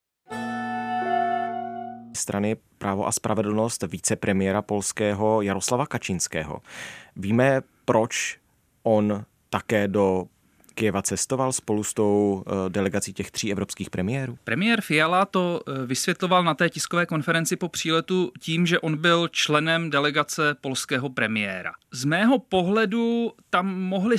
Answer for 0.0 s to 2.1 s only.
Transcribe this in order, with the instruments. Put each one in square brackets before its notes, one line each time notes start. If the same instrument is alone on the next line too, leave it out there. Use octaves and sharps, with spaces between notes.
[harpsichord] A#1 B4 E5 [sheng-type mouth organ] A4 [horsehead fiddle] F#5
[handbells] F#4 F5